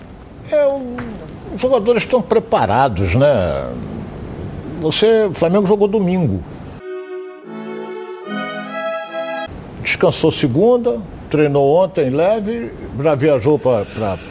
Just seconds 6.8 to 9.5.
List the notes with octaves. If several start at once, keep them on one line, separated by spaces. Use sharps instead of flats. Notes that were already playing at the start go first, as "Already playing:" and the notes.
Already playing: D#4 F#4
E3 A3 C#4 F#4 A4
E3 G#3 C4 D#5 F#5
E5 G#5
E3 C4 E5 G#5